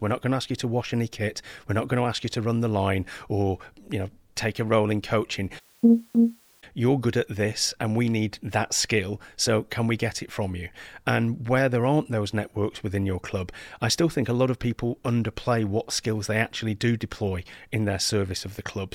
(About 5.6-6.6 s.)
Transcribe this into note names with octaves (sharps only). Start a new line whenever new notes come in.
A#3
A#3